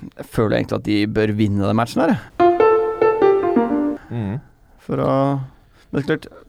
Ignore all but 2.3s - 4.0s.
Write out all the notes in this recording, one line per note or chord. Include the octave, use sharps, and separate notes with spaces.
F4
A4
A4
G4
F4
A#3
D4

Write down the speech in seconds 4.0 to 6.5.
Mm. For å Men klart,